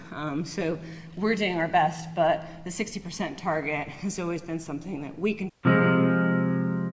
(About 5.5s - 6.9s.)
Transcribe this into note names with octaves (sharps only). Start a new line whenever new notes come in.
C3 F3 G#3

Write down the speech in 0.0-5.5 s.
Um, so we're doing our best, but the 60% target has always been something that we can